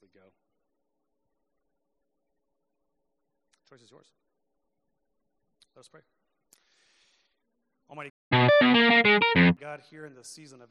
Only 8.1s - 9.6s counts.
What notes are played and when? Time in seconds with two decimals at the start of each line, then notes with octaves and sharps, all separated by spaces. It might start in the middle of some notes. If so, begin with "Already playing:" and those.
8.33 B2
8.49 D5
8.61 B2
8.74 A#3
8.90 A#3
9.05 G#3
9.22 A#4
9.36 F2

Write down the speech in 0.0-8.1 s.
we go. Choice is yours. Let us pray. Almighty